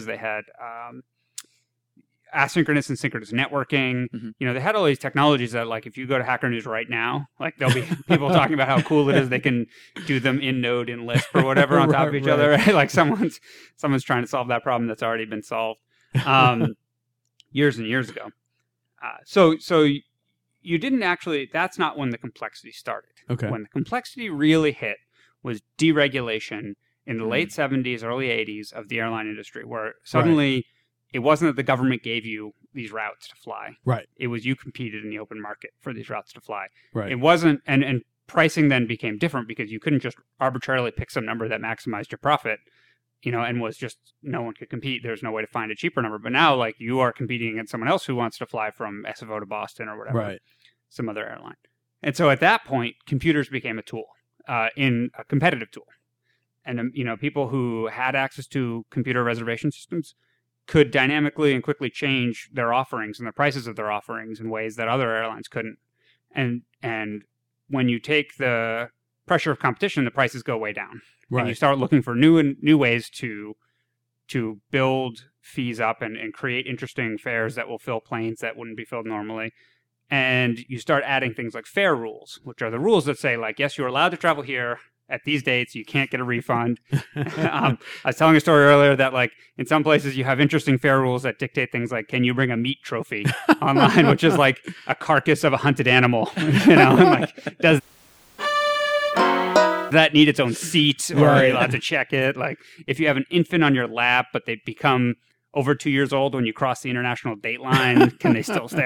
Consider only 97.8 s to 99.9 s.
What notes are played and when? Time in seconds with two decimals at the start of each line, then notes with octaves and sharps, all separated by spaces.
98.41 D5
99.17 F#3 A#3 C#4 C5
99.56 E4 B4 D#5 A#5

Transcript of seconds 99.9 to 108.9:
that need its own seat? Or are you allowed to check it? Like if you have an infant on your lap but they become over two years old when you cross the international date line can they still stay